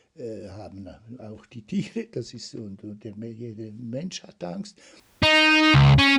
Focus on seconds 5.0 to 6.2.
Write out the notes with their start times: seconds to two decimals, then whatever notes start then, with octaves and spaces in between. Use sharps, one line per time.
5.23 D#4
5.74 C#2
5.99 C#4